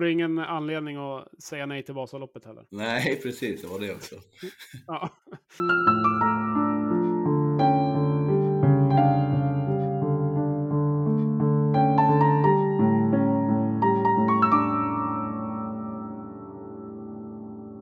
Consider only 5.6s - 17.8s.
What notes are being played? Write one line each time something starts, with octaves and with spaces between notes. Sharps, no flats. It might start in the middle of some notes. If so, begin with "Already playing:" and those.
Already playing: F3 E6
F6
A2 E6
D6
A3 A#5
D4
F3
D3
C#4 G5
D3
G3
C#3
G5
D4 F5
C#3
G3
D3
D4
D3
A3
D3
C#4 G5
A5
D3
A#5
G3 A#5
A2
C#4
A2
G3 A#5
A#5
A2
C#6
E6
D4 D6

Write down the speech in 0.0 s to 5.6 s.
du ingen anledning att säga nej till Vasaloppet heller. Nej, precis. Det var det också. ja.